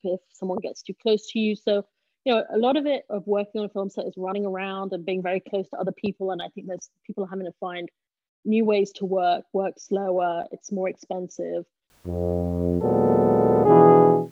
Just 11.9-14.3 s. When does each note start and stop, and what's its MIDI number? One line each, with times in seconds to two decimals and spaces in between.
12.06 12.76 41
12.80 13.64 39
12.80 13.64 46
12.80 13.64 54
12.80 13.64 56
12.80 13.64 59
12.80 13.64 69
13.66 14.22 47
13.66 14.22 52
13.66 14.22 53
13.66 14.22 62
13.66 14.22 68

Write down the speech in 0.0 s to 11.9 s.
if someone gets too close to you. So you know, a lot of it of working on a film set is running around and being very close to other people. And I think there's people are having to find new ways to work, work slower, it's more expensive.